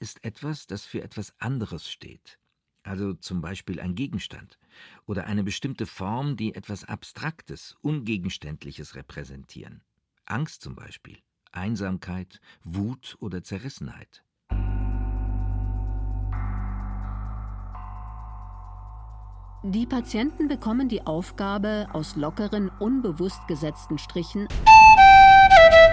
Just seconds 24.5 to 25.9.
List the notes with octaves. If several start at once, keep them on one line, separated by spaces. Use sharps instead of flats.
A5
G5
G5
E5
E5